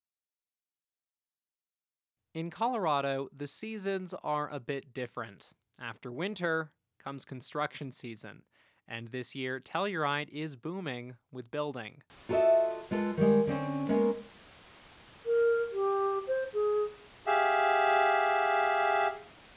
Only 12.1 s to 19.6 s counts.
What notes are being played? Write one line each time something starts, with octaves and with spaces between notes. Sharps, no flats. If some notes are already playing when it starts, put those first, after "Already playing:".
F4 F#4 A4 A#4 D#5 E5
G#3 F4 A4 B4
D#3 G3 G#3
D3 C4 C#4
G#3 A#3 B3 C#4
A#4
G4
C5
G#4
G4 G#4 E5 F5